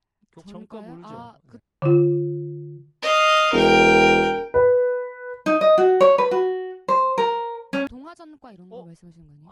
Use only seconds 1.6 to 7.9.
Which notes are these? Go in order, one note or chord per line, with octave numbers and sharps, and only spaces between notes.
D3 F4
D#5 F5
E1 A#4 G5
B4
D#4
D#5
F#4
C#5
B4
F#4
C5
A#4
C#4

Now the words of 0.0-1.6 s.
전과 전과요? 모르죠. 아, 그 네.